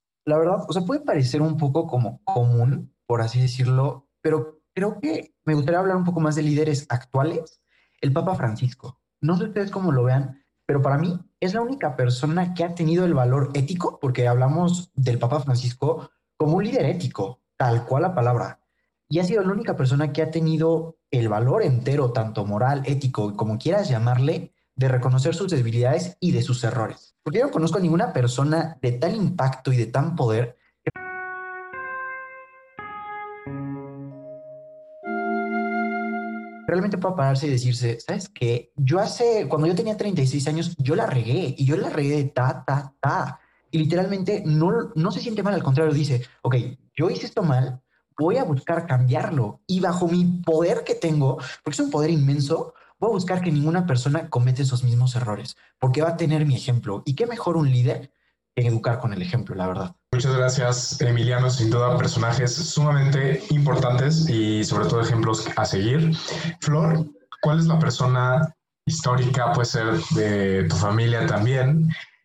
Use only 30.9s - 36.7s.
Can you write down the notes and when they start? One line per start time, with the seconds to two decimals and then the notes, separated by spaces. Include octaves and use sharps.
30.96 F#4
31.73 C5
32.79 G#4
33.47 C#3
34.11 D#5
35.03 A3 E4 G4 F5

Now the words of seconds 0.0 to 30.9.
La verdad, o sea, puede parecer un poco como común, por así decirlo, pero creo que me gustaría hablar un poco más de líderes actuales. El Papa Francisco. No sé ustedes cómo lo vean, pero para mí es la única persona que ha tenido el valor ético, porque hablamos del Papa Francisco como un líder ético, tal cual la palabra. Y ha sido la única persona que ha tenido el valor entero, tanto moral, ético, como quieras llamarle, de reconocer sus debilidades y de sus errores. Porque yo no conozco a ninguna persona de tal impacto y de tan poder que